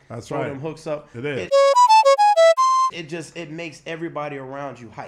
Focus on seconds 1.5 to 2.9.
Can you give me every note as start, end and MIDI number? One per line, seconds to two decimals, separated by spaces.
1.51 1.73 73
1.75 1.85 83
1.88 2.03 81
2.04 2.14 73
2.18 2.32 80
2.36 2.51 76
2.57 2.86 84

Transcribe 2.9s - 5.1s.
It, it just it makes everybody around you hype.